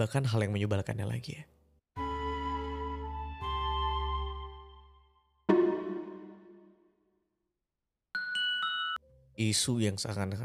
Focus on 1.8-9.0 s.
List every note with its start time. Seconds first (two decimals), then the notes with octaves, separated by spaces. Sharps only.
1.97 D2 C#4 A4 B5
3.04 A5
3.42 C#2 G4 C6
5.49 G3 D#4 F4 F#4
8.15 F#6
8.35 F#7
8.63 E6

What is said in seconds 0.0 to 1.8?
bahkan hal yang menyebalkannya lagi ya.